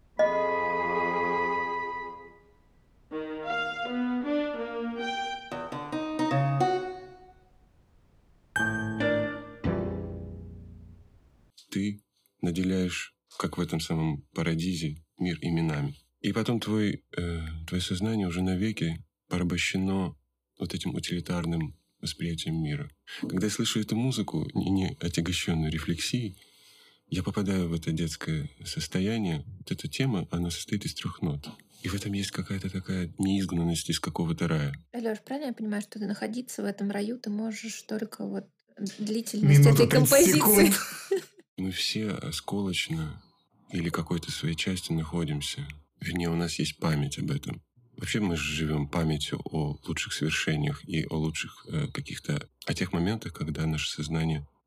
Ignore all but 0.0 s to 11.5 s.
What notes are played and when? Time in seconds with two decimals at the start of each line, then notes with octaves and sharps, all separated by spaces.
0.19 F2 G#4 D#5 B5
3.10 D#3
3.46 F5
3.88 B3
4.23 D4
4.57 A#3
5.01 G5
5.51 E2
5.72 D3
5.92 D#4
6.19 D#4
6.31 C#3
6.60 F#4
8.56 G#1 A2 G#5 G6
9.00 D4 A#4 D5
9.64 A#1 F2 E3 G3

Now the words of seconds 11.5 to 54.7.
ты наделяешь, как в этом самом парадизе, мир именами. И потом твой, э, твое сознание уже навеки порабощено вот этим утилитарным восприятием мира. Когда я слышу эту музыку, не, не отягощенную рефлексией, я попадаю в это детское состояние. Вот эта тема, она состоит из трех нот. И в этом есть какая-то такая неизгнанность из какого-то рая. Леш, правильно я понимаю, что ты находиться в этом раю ты можешь только вот длительность Минута этой 30 композиции. секунд. Мы все осколочно или какой-то своей части находимся. Вернее, у нас есть память об этом. Вообще мы живем памятью о лучших свершениях и о лучших э, каких-то... о тех моментах, когда наше сознание